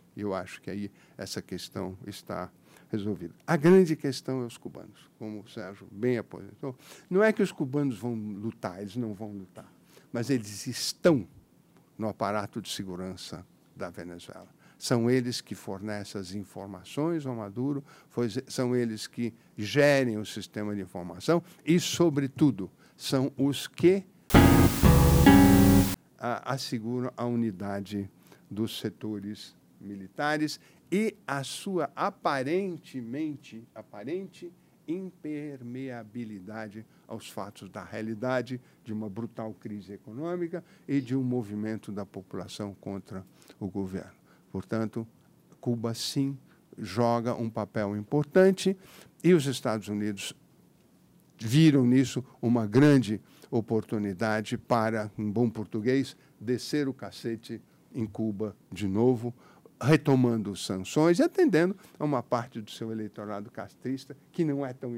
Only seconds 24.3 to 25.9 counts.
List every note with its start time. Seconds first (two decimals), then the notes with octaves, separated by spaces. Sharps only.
24.34 F1 E2 A#2 C#4
24.83 E1 C#2 E3
25.26 E1 G#2 G3 C#4